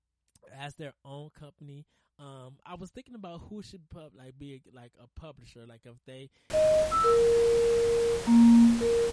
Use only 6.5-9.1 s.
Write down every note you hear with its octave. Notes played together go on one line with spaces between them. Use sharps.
D#5
E6
A#4
A#3
A#4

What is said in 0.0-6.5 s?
as their own company, um, I was thinking about who should pub like be like a publisher. Like if they